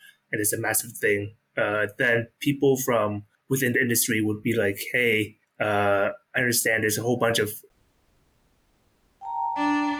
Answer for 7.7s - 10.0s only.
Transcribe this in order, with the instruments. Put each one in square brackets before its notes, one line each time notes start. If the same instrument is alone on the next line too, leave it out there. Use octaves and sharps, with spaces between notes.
[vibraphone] G5 A5 A#5
[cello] D4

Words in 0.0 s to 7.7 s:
and it's a massive thing, uh, then people from within the industry would be like, hey uh, I understand there's a whole bunch of